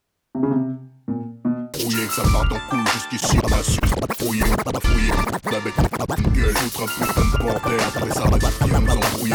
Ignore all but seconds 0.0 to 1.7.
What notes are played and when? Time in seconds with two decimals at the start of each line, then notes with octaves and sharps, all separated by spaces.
0.35 C3
0.43 C#3
0.51 C3
1.08 A#2
1.45 B2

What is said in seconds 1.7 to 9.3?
rouillés, ça part en couille, jusqu'ici on a su se débrouiller, on va fouiller. Avec nos grandes gueules, foutre un putain de bordel, après ça va dire nous en